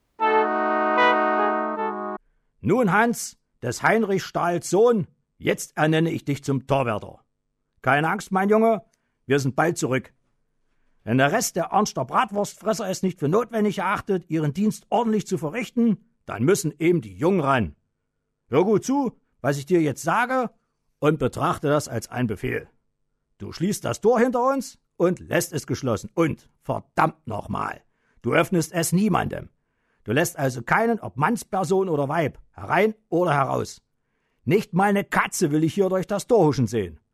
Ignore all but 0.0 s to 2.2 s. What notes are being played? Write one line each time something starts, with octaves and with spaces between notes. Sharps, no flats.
A3 D#4 F#4 A4
B4
G#4
G#3 D#4 F#4 A4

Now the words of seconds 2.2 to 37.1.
Nun, Hans, des Heinrich Stahls Sohn, jetzt ernenne ich dich zum Torwärter. Keine Angst, mein Junge, wir sind bald zurück. Wenn der Rest der Ernster Bratwurstfresser es nicht für notwendig erachtet, ihren Dienst ordentlich zu verrichten, dann müssen eben die Jungen ran. Hör gut zu, was ich dir jetzt sage, und betrachte das als ein Befehl. Du schließt das Tor hinter uns und lässt es geschlossen. Und, verdammt nochmal, du öffnest es niemandem. Du lässt also keinen, ob Mannsperson oder Weib, herein oder heraus. Nicht mal eine Katze will ich hier durch das Tor huschen sehen.